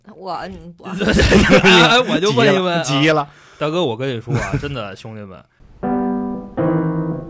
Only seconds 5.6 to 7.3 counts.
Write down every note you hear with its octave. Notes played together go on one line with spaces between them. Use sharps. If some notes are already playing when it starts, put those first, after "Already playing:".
G3 B3
D#3 E3 C4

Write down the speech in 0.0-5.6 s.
我嗯我哎 我就问一问啊，急了，大哥，我跟你说啊，真的兄弟们，